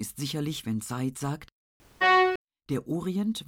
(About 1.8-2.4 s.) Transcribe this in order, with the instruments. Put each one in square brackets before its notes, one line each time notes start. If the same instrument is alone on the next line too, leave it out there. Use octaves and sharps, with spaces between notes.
[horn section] F#4